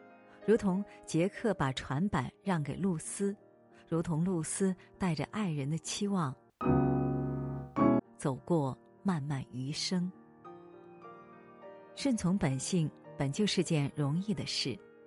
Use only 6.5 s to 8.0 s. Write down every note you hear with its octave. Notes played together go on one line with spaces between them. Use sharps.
C#2 C#3 F#3 B3 D#6
B2 G#3 C#4 E4 C#6